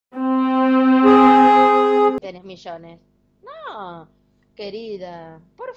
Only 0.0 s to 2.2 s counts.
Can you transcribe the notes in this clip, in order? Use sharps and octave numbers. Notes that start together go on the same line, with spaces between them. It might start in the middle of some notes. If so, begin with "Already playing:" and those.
C4
G#4